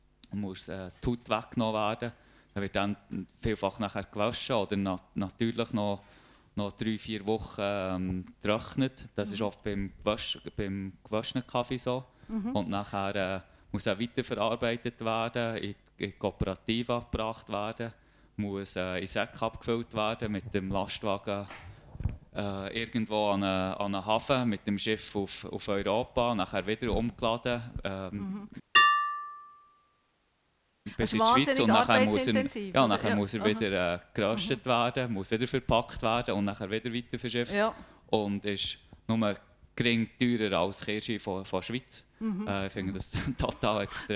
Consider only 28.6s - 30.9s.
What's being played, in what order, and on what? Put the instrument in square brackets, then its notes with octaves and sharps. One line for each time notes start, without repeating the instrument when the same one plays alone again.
[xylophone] D6 A6 A#6 F7